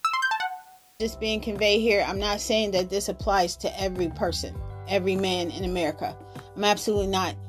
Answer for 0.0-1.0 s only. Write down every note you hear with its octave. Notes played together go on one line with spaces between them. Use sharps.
E6
C6
G6
A5
F#5